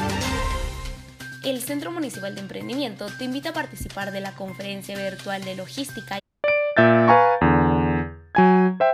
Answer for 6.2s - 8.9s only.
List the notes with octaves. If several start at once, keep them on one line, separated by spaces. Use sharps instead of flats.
D5 D7
A#2 E5 G6 A6
B4 F5 G#5 A#5 C#6
E2 D3
F#3 G#5 G#6
C5 E5 G5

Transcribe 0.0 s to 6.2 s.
El Centro Municipal de Emprendimiento te invita a participar de la conferencia virtual de logística